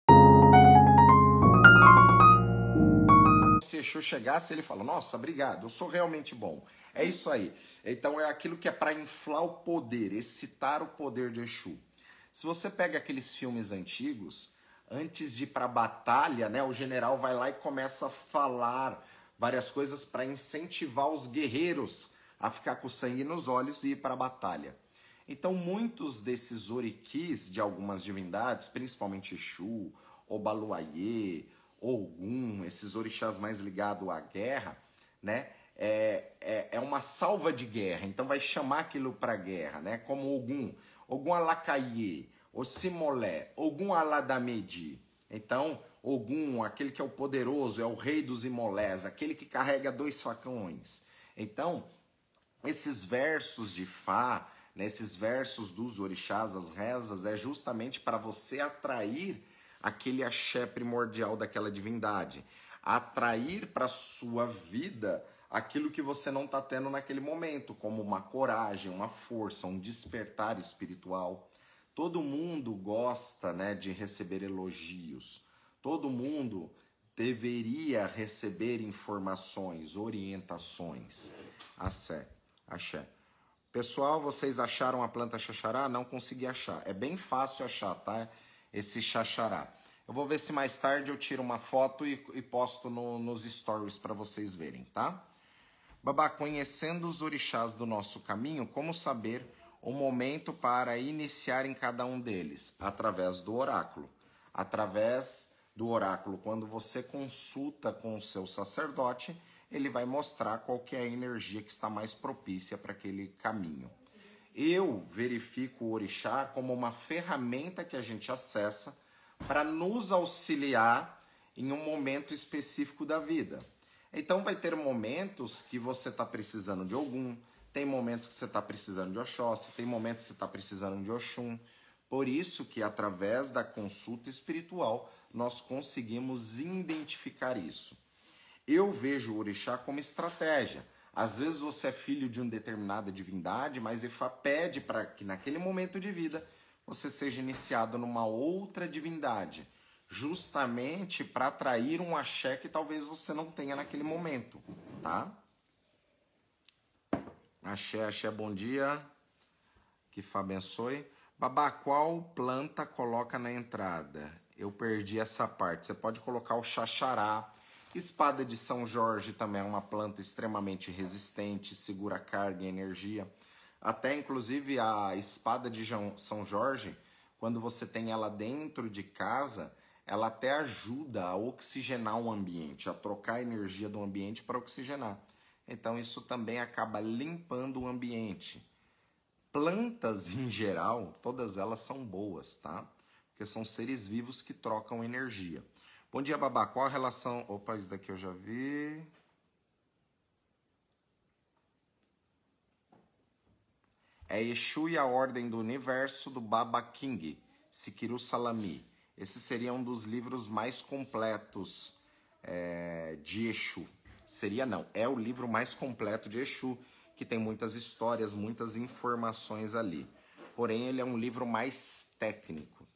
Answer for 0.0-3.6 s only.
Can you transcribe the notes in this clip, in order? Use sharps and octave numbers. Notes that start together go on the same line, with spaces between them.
F2 C#3 F3 G#3 A#5
A#5
F#5
F#5
G#5
G#5
A#5
C6
A#1 A#2 F#3 C#6
D#6
F6
D#6
C#6
C6
C#6
C#6
D#6
A#1 G#2 D#3
C#6
D#6
D#6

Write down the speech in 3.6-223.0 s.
se Exu chegasse e ele fala: Nossa, obrigado, eu sou realmente bom. É isso aí. Então é aquilo que é para inflar o poder, excitar o poder de Exu. Se você pega aqueles filmes antigos, antes de ir para a batalha, né, o general vai lá e começa a falar várias coisas para incentivar os guerreiros a ficar com sangue nos olhos e ir para a batalha. Então, muitos desses oriquis de algumas divindades, principalmente Exu, Obaluayê, Ogum, esses orixás mais ligados à guerra, né? É, é, é, uma salva de guerra, então vai chamar aquilo para guerra, né? Como Ogum, Ogum Alakaiê, Simolé, Ogum Aladamedi. Então, Ogum, aquele que é o poderoso, é o rei dos Imolés, aquele que carrega dois facões. Então, esses versos de Fá, né, esses versos dos orixás, as rezas, é justamente para você atrair aquele axé primordial daquela divindade. Atrair para sua vida aquilo que você não está tendo naquele momento, como uma coragem, uma força, um despertar espiritual. Todo mundo gosta né, de receber elogios. Todo mundo deveria receber informações, orientações. Axé, axé. Pessoal, vocês acharam a planta xaxará? Não consegui achar. É bem fácil achar, tá? Esse xaxará. Eu vou ver se mais tarde eu tiro uma foto e, e posto no, nos stories para vocês verem, tá? Babá, conhecendo os orixás do nosso caminho, como saber o momento para iniciar em cada um deles, através do oráculo. Através do oráculo, quando você consulta com o seu sacerdote, ele vai mostrar qual que é a energia que está mais propícia para aquele caminho. Eu verifico o orixá como uma ferramenta que a gente acessa para nos auxiliar em um momento específico da vida. Então vai ter momentos que você está precisando de algum, tem momentos que você está precisando de Oxóssi, tem momentos que você está precisando de Oxum. Por isso que através da consulta espiritual nós conseguimos identificar isso. Eu vejo o orixá como estratégia. Às vezes você é filho de uma determinada divindade, mas Ifá pede para que naquele momento de vida você seja iniciado numa outra divindade, justamente para atrair um axé que talvez você não tenha naquele momento, tá? Axé, axé, bom dia. Que Fá abençoe. Babá, qual planta coloca na entrada? Eu perdi essa parte. Você pode colocar o xaxará. Espada de São Jorge também é uma planta extremamente resistente, segura carga e energia. Até inclusive a espada de São Jorge, quando você tem ela dentro de casa, ela até ajuda a oxigenar o ambiente, a trocar a energia do ambiente para oxigenar. Então isso também acaba limpando o ambiente. Plantas em geral, todas elas são boas, tá? Porque são seres vivos que trocam energia. Bom dia, Babá. Qual a relação. Opa, isso daqui eu já vi. É Exu e a Ordem do Universo do Baba King, Sikiru Salami. Esse seria um dos livros mais completos é, de Exu. Seria não, é o livro mais completo de Exu, que tem muitas histórias, muitas informações ali. Porém, ele é um livro mais técnico,